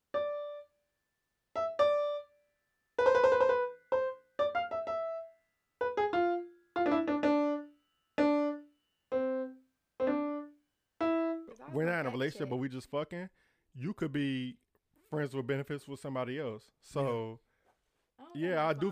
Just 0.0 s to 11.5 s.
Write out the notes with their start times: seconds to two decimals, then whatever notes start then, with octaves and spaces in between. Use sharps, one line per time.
0.14 D5
1.56 E5
1.79 D5
2.98 B4
3.06 C5
3.15 B4
3.24 C5
3.32 B4
3.40 C5
3.49 B4
3.92 C5
4.39 D5
4.55 F5
4.71 E5
4.87 E5
5.81 B4
5.97 G#4
6.13 F4
6.76 F4
6.86 D4
6.91 E4
7.07 D4
7.23 D4
8.18 D4
9.12 C4
10.00 C4
10.07 D4
11.01 E4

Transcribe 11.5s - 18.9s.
we're not in a relationship, check. but we just fucking. You could be friends with benefits with somebody else. So don't know yeah, I do.